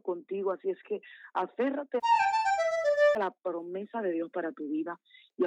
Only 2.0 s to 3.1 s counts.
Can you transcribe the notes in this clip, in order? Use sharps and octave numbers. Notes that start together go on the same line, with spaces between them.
A#5
A5
G5
A5
G5
E5
E5
D5
D5